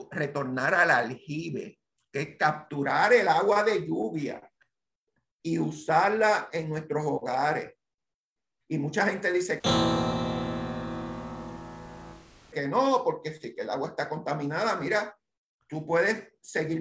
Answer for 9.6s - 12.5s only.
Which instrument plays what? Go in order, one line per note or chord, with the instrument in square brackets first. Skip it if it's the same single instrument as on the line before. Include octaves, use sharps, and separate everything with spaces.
[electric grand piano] A1 E2 B2 [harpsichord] A#3 C4 E4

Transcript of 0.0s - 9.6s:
retornar al aljibe, que es capturar el agua de lluvia y usarla en nuestros hogares. Y mucha gente dice